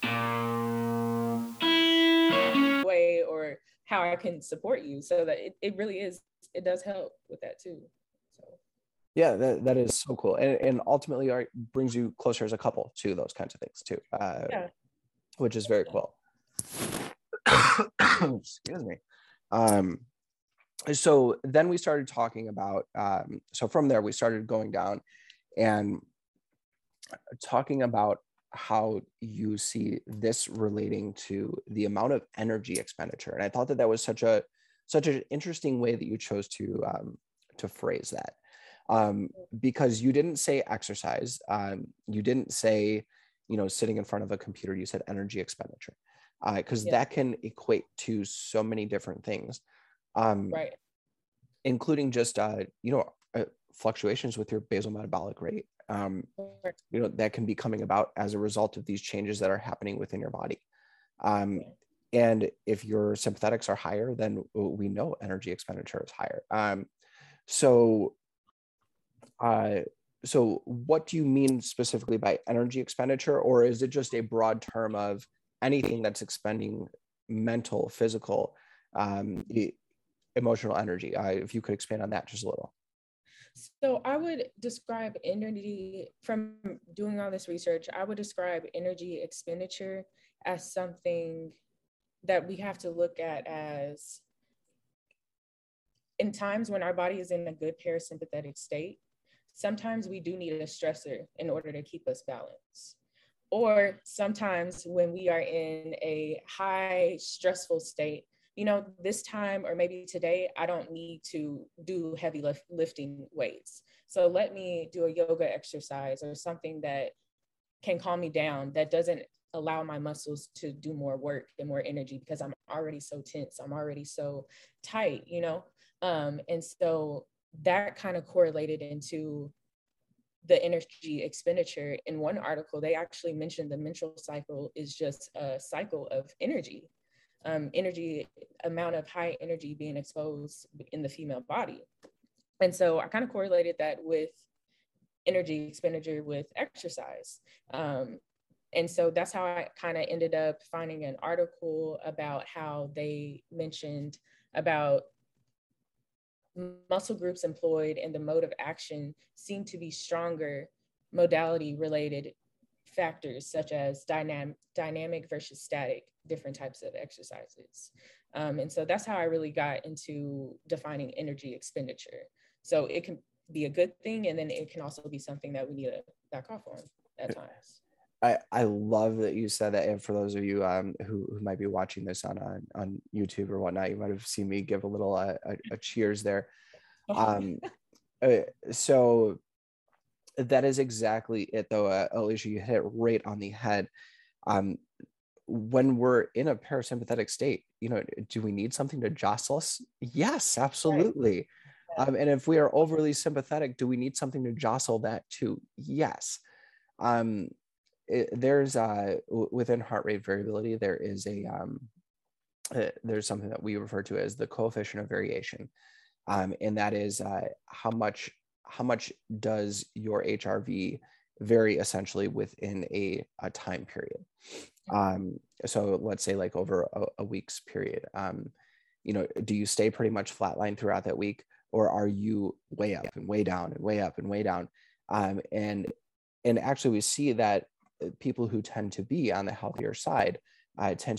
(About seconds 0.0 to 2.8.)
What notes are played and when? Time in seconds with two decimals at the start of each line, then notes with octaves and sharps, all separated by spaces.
0.04 A#2
1.62 E4
2.30 A#3 C#5
2.55 C#4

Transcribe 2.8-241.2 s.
way or how I can support you. So that it, it really is, it does help with that too. So yeah, that, that is so cool. And, and ultimately art brings you closer as a couple to those kinds of things too. Uh, yeah. which is very cool. Excuse me. Um, so then we started talking about, um, so from there, we started going down and talking about how you see this relating to the amount of energy expenditure. And I thought that that was such a, such an interesting way that you chose to, um, to phrase that. Um, because you didn't say exercise, um, you didn't say, you know, sitting in front of a computer, you said energy expenditure because uh, yeah. that can equate to so many different things um, right including just uh, you know uh, fluctuations with your basal metabolic rate um, you know that can be coming about as a result of these changes that are happening within your body um, and if your sympathetics are higher then we know energy expenditure is higher um, so uh, so what do you mean specifically by energy expenditure or is it just a broad term of anything that's expending mental, physical, um, emotional energy. Uh, if you could expand on that just a little. So I would describe energy from doing all this research. I would describe energy expenditure as something that we have to look at as in times when our body is in a good parasympathetic state, sometimes we do need a stressor in order to keep us balanced or sometimes when we are in a high stressful state you know this time or maybe today i don't need to do heavy lift, lifting weights. So let me do a yoga exercise or something that can calm me down that doesn't allow my muscles to do more work and more energy because i'm already so tense i'm already so tight you know? Um, and so that kind of correlated into the energy expenditure. In one article they actually mentioned the menstrual cycle is just a cycle of energy um, energy amount of high energy being exposed in the female body. And so i kind of correlated that with energy expenditure with exercise. Um, and so that's how i kind of ended up finding an article about how they mentioned about muscle groups employed and the mode of action seem to be stronger modality related factors such as dynamic, dynamic versus static, different types of exercises. Um, and so that's how I really got into defining energy expenditure. So it can be a good thing, and then it can also be something that we need to back off on at times. I, I love that you said that. And for those of you um, who, who might be watching this on, on, on YouTube or whatnot, you might have seen me give a little uh, a, a cheers there. um, uh, so that is exactly it, though, uh, Alicia. You hit it right on the head. Um, when we're in a parasympathetic state, you know, do we need something to jostle us? Yes, absolutely. Right. Um, and if we are overly sympathetic, do we need something to jostle that too? Yes. Um, it, there's uh, w- within heart rate variability, there is a um, uh, there's something that we refer to as the coefficient of variation, um, and that is uh, how much how much does your HRV vary essentially within a, a time period. Um, so let's say like over a, a week's period. Um, you know, do you stay pretty much flatline throughout that week, or are you way up and way down and way up and way down? Um, and and actually, we see that uh, people who tend to be on the healthier side uh, tend